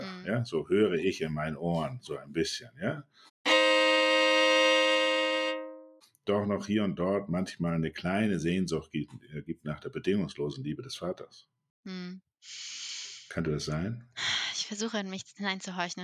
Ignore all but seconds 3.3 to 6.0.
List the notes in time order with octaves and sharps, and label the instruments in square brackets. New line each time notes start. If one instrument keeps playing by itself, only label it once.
[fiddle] D#4 C5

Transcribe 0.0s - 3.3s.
mhm. ja, so höre ich in meinen Ohren so ein bisschen, ja.